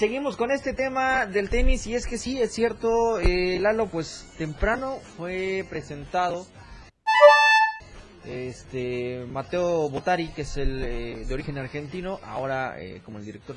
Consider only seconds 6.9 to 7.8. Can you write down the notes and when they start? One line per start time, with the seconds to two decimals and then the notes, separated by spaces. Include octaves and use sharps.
7.07 A5
7.14 B5
7.21 D5
7.27 A5